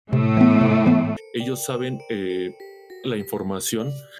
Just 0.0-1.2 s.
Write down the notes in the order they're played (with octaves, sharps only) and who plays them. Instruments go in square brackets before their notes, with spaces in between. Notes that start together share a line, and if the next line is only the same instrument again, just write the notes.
[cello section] A2 A3 [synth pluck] C3
[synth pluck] E3 B3
C3
E3 B3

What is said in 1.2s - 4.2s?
Ellos saben eh, la información